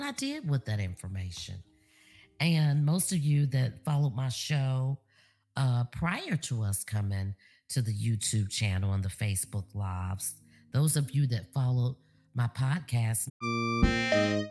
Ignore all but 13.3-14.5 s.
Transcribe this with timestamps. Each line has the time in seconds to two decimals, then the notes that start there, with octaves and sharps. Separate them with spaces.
13.42 A#2 D6
13.83 A#3 C4
14.12 G#2 D#5